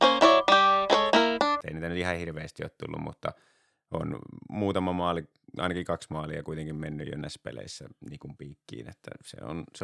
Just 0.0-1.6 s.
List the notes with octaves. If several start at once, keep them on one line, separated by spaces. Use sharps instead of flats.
A#3 C#4 C5
F#3 E4 C#5 D5
G3 G4
G#3 A4 C5 C#5
A#3 E4 A#4
D4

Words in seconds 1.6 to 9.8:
Ei niitä nyt ihan hirveästi ole tullut, mutta on muutama maali, ainakin kaksi maalia kuitenkin mennyt jo näissä peleissä niin kuin piikkiin, että se, on, se